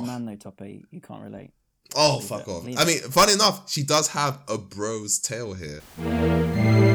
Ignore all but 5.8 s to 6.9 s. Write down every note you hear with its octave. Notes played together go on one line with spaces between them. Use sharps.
E2 A#3
A2 G3 C7